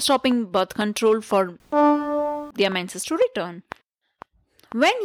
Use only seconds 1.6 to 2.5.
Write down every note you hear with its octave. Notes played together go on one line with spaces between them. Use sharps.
D4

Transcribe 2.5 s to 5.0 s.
their menses to return. When